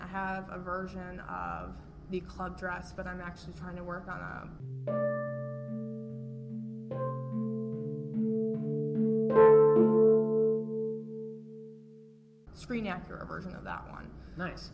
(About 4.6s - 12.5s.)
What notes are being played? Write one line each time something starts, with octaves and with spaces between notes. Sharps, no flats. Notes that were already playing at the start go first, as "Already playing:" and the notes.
Already playing: C3
A3 D5
C3
A3
C3
A3
C3 C5
A3
D3
A3
D3
A3
C5
D3 A4
A3 F4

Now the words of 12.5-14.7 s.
screen accurate version of that one. Nice.